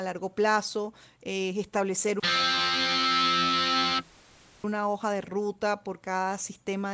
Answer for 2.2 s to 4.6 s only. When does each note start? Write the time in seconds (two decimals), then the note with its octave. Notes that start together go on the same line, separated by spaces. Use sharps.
2.24 F3 C4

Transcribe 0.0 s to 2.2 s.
largo plazo, eh, establecer